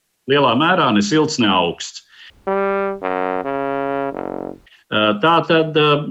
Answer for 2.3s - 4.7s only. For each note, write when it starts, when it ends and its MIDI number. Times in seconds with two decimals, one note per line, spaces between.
2.47 2.93 55
3.02 3.42 42
3.44 4.08 49
4.12 4.50 30